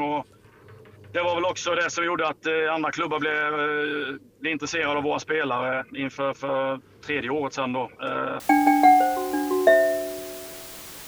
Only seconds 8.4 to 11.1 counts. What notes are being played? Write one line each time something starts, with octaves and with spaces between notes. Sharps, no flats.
D4 G5
D4 G5
D4 F#5
C5
F#4
D4
F#4
C5 E5